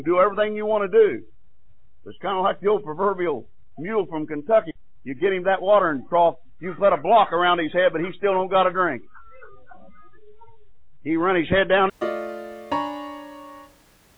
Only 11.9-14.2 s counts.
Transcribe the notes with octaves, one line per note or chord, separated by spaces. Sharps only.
A3 F4 D5 D#5
D4 C#5 G#5 A#5 B5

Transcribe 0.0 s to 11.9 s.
can do everything you want to do. It's kind of like the old proverbial mule from Kentucky. You get him that watering trough, you put a block around his head, but he still don't got a drink. He run his head down